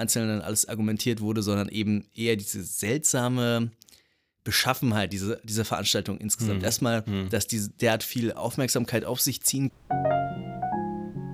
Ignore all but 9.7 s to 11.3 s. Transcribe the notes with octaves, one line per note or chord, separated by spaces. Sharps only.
F#2 C#3 F#3 F#5
D#5
F5
C2 C3 F#3
F#5
G#2 F3 G#5
C#3 F#3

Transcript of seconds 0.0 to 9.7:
Einzelnen alles argumentiert wurde, sondern eben eher diese seltsame Beschaffenheit dieser, dieser Veranstaltung insgesamt. Erstmal, dass diese derart viel Aufmerksamkeit auf sich ziehen